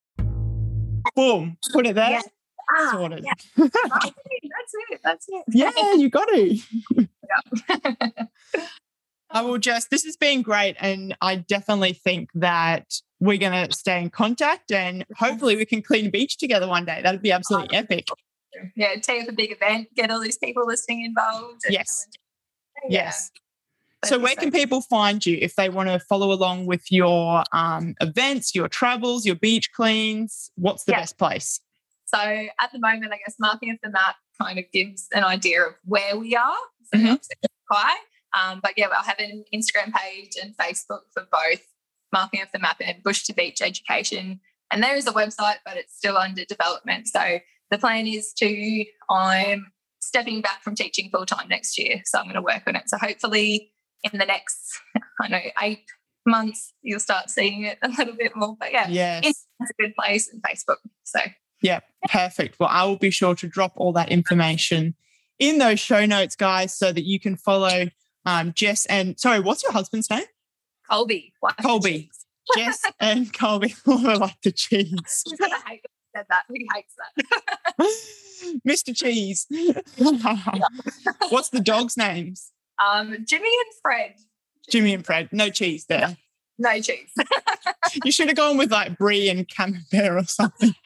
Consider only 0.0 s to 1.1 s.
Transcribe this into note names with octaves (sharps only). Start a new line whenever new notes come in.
A1 G#2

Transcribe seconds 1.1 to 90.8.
Boom, put it there. Yeah. Ah, sorted. Yeah. that's it. That's it. Yeah, you got it. I will just, this has been great. And I definitely think that we're going to stay in contact and hopefully we can clean a beach together one day. That'd be absolutely epic. Yeah, take up a big event, get all these people listening involved. Yes. Yeah. Yes. So, where can people find you if they want to follow along with your um, events, your travels, your beach cleans? What's the yeah. best place? So at the moment, I guess marking off the map kind of gives an idea of where we are. So mm-hmm. Um, but yeah, I'll have an Instagram page and Facebook for both marking off the map and bush to beach education. And there is a website, but it's still under development. So the plan is to I'm stepping back from teaching full time next year. So I'm going to work on it. So hopefully in the next, I know, eight months, you'll start seeing it a little bit more. But yeah, yes. it's a good place and Facebook. So yeah, perfect. Well, I will be sure to drop all that information in those show notes, guys, so that you can follow um, Jess and sorry, what's your husband's name? Colby. Colby. Jess and Colby. I like the cheese. He's gonna hate said that. He hates that. Mr. Cheese. What's the dog's names? Um, Jimmy and Fred. Jimmy and Fred. No cheese there. No cheese. you should have gone with like brie and camembert or something.